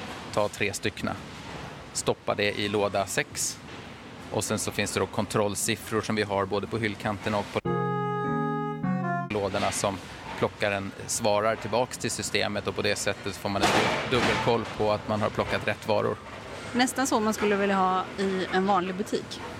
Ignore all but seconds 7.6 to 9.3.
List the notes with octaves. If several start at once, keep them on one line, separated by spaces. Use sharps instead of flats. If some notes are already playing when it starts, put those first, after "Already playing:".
C3 F3 C4 F4 G#4 A#4
D#3 A#3 C#4
C#3 F#3 C4 F#4
F4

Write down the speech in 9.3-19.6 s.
lådorna som plockaren svarar tillbaks till systemet och på det sättet får man en dubbelkoll på att man har plockat rätt varor. Nästan så man skulle vilja ha i en vanlig butik.